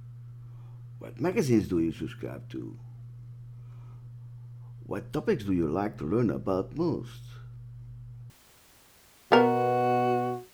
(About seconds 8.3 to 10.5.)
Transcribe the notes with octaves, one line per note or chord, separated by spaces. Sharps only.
B2 B3 F#4 A#4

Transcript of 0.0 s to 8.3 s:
What magazines do you subscribe to? What topics do you like to learn about most?